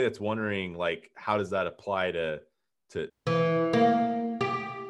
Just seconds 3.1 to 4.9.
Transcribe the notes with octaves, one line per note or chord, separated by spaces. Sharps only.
E3
A#3
G4